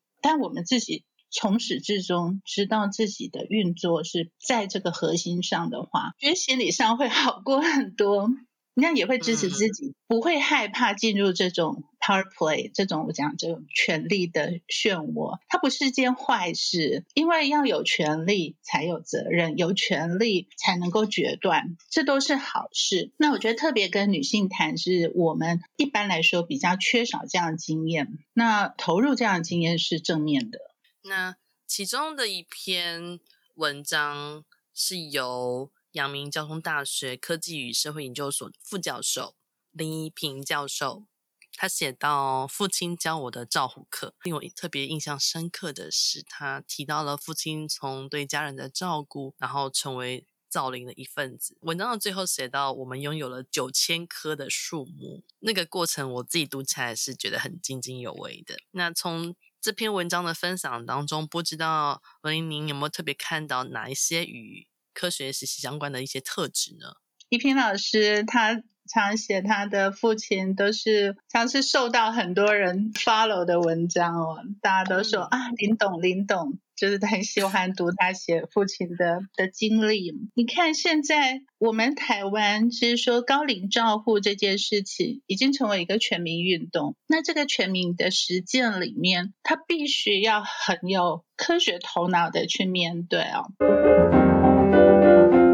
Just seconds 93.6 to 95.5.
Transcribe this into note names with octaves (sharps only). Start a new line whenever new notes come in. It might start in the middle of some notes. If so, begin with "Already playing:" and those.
Already playing: D4 G#4 C5
G#3
D4 G#4 C5
F2
D#3 G3 C4
F2
D#3 G3 C4
G3
D4 F4 B4
G3
D4 F4 B4
F3
C4 F4